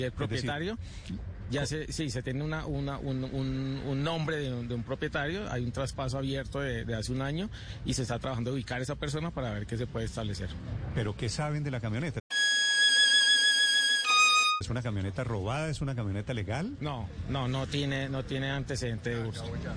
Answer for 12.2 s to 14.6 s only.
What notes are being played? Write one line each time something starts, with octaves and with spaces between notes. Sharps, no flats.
G#6
D#6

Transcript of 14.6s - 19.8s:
¿Es una camioneta robada? ¿Es una camioneta legal? No, no, no tiene, no tiene antecedente de uso.